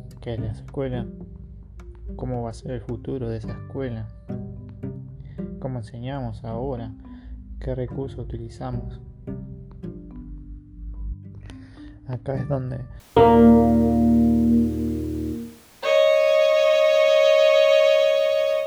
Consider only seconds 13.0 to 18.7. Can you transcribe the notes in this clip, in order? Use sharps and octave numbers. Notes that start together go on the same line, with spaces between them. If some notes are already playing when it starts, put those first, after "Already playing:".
D#2 A#2 A#3
C#5 D#5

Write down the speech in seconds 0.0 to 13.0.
qué es la escuela, cómo va a ser el futuro de esa escuela, cómo enseñamos ahora, qué recursos utilizamos. Acá es donde